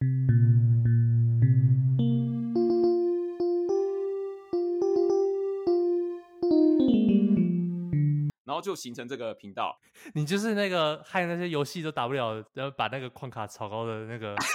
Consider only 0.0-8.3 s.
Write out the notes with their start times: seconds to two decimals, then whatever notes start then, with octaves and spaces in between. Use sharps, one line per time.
0.01 C3
0.29 A#2
0.85 A#2
1.42 C3
1.99 A#3
2.56 F4
2.70 F4
2.84 F4
3.40 F4
3.69 G4
4.53 F4
4.82 G4
4.96 F4
5.10 G4
5.67 F4
6.43 F4
6.51 D#4
6.80 C4
6.88 A#3
6.94 G#3
7.09 G3
7.37 F3
7.93 D3